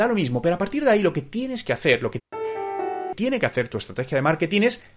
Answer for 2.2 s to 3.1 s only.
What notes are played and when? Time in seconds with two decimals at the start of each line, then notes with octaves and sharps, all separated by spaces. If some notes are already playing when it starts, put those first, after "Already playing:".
2.32 A4
2.55 G4
2.79 F#4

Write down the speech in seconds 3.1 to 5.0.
tiene que hacer tu estrategia de marketing es